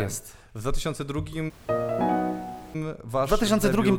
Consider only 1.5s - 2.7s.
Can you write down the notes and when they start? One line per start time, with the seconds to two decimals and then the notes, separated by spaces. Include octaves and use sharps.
1.69 A#2 D#5
1.89 E5
1.98 F#3 B3 D#4 G#5
2.09 F#5